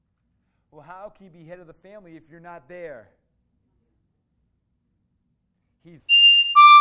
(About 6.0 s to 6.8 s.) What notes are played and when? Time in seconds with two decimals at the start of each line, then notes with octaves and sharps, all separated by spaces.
6.09 F7
6.55 D6